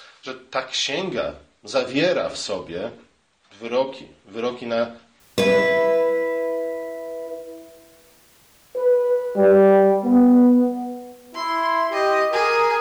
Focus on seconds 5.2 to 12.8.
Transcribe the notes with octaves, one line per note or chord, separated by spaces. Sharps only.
E4 B4
B4
G3
B3
E4 C6
G4 D#5
G#4 A#4